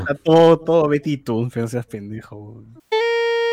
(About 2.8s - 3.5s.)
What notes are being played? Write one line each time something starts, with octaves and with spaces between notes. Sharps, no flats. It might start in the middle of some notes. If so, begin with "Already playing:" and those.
A4
A#4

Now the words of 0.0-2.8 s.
está Todo, todo Betty Toons, pero no seas pendejo.